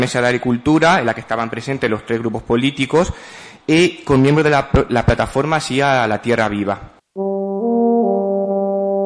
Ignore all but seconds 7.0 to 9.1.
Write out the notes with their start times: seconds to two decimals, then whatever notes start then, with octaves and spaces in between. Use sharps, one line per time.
7.17 G3
7.61 A#3
8.03 G3
8.47 G3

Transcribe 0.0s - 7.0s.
Mesa de Agricultura en la que estaban presentes los tres grupos políticos y con miembros de la, la plataforma Así a la Tierra Viva.